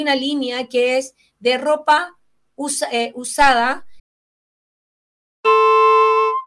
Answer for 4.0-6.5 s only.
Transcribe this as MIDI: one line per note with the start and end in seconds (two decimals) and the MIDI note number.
5.45 6.29 69
5.45 6.38 84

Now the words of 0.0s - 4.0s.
una línea que es de ropa eh, usada